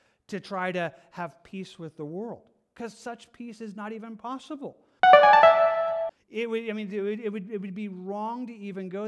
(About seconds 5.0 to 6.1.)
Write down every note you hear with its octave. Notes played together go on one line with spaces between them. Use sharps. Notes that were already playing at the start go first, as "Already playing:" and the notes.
F#5
D5
G#5
A5
E5